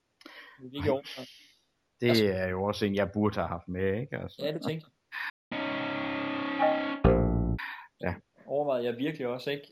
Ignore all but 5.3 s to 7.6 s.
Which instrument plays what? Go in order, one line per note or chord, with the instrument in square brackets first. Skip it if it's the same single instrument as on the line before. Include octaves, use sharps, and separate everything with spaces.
[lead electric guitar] C#4 D#4
[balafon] D#5 G5 G#5
[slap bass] A#1 A2 [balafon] G4 A#4 C5